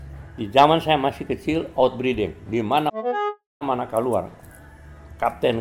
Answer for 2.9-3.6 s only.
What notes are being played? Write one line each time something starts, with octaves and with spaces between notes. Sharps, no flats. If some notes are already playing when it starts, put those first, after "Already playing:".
A3
B3
G#4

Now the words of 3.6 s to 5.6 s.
mana keluar. Kapten